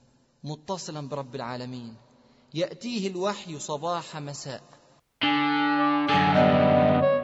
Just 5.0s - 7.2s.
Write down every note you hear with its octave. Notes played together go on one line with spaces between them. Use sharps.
D3 G#5
D5
F#2 D3 G#5
G3 B3 D#5
C#5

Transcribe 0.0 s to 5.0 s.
متصلا برب العالمين. يأتيه الوحي صباح مساء.